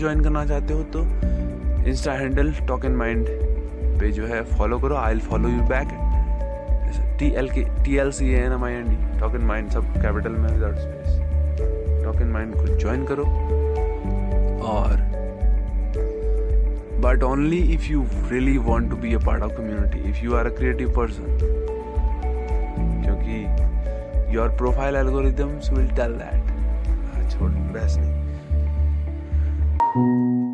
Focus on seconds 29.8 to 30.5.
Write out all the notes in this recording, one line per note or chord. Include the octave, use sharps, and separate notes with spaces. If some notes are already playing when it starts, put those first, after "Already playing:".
Already playing: A#5
B2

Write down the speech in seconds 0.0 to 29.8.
ज्वाइन करना चाहते हो तो insta handle talk and mind पे जो है फॉलो करो। I follow you back T L K T L C N M I N D talk and mind सब कैपिटल में without space talk and mind को ज्वाइन करो। और but only if you really want to be a part of community if you are a creative person your profile algorithms will tell that छोड़ बहस नहीं।